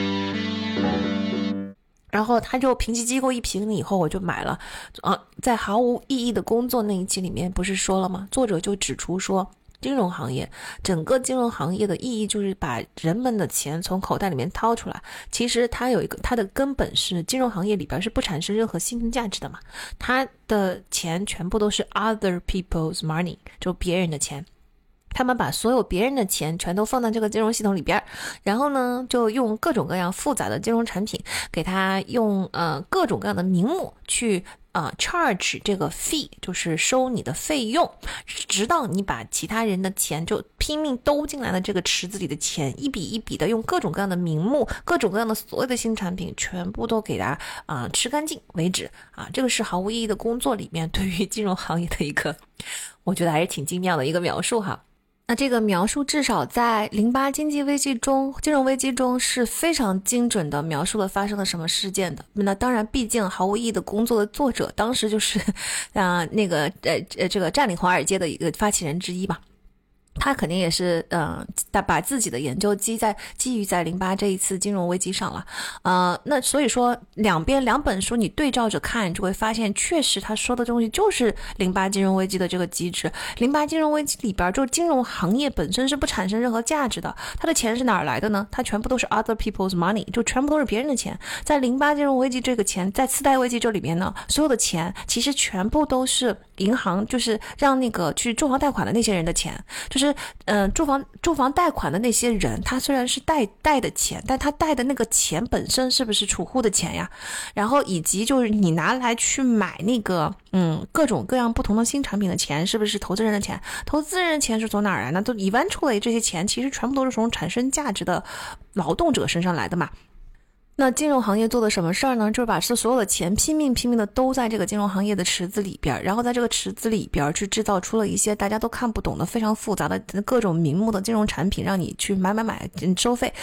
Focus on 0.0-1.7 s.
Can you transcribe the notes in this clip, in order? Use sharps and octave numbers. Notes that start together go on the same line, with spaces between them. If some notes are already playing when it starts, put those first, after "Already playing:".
Already playing: G2 G3
A3
G2
E2
G2
G2
G2